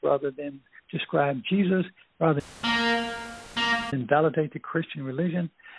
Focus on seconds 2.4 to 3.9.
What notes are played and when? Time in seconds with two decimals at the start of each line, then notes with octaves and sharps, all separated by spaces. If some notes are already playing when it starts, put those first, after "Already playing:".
2.64 A#3
3.57 A#3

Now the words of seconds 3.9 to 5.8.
than validate the Christian religion,